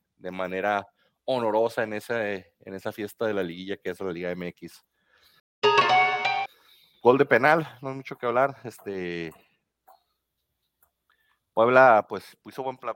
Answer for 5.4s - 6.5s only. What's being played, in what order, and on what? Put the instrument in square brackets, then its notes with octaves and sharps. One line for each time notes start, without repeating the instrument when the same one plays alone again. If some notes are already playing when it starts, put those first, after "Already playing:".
[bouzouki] G#4 A5 A#5
F4 F#4
F#5
G5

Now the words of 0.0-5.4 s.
de manera honorosa en esa, en esa fiesta de la liguilla que es la Liga MX.